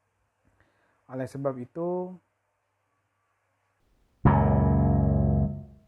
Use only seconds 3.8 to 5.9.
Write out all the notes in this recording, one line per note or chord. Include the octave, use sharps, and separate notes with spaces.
C#2 F#2 A#2